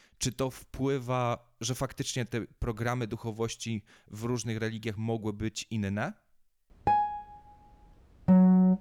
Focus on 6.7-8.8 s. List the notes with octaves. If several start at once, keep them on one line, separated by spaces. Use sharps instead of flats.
G#5
F#3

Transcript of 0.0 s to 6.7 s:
Czy to wpływa, że faktycznie te programy duchowości w różnych religiach mogły być inne?